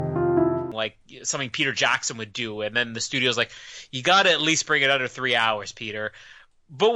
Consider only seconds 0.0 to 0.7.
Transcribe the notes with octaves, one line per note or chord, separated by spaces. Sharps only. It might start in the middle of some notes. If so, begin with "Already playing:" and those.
Already playing: F2 C3 D#3
F4
E4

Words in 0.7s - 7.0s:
like something Peter Jackson would do, and then the studio's like, you got to at least bring it under three hours, Peter. But